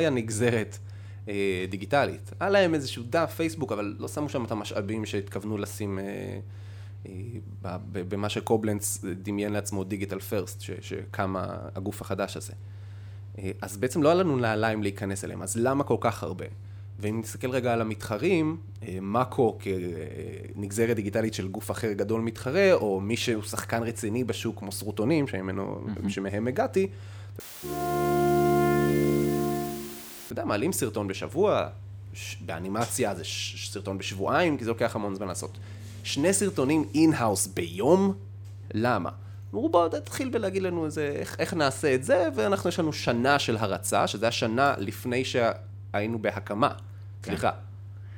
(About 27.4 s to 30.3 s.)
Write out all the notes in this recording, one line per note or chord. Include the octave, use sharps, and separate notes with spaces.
D2 F4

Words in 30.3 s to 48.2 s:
יודע, מעלים סרטון בשבוע, באנימציה זה סרטון בשבועיים, כי זה לוקח המון זמן לעשות. שני סרטונים in-house ביום, למה? אמרו בוא תתחיל בלהגיד לנו איזה, איך, איך נעשה את זה, ואנחנו יש לנו שנה של הרצה, שזה השנה לפני שהיינו בהקמה. כן. סליחה.